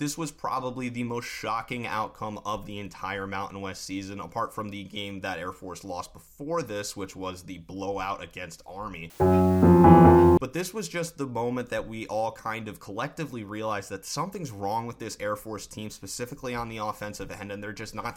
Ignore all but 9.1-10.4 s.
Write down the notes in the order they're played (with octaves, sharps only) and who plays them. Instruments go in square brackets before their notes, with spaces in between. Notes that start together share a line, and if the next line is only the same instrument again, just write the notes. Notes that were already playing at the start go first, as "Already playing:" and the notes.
[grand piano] F#2 F#3
F2 F3
E2 E3
F2 F3